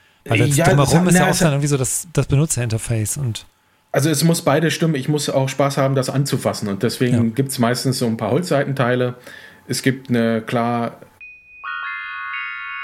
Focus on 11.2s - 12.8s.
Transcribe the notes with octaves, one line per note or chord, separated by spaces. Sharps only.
D#7
C#6 D#6 F6 F#6 A#6
C#6 G#6 A6 C7
G#6 B6 C#7 D#7 F7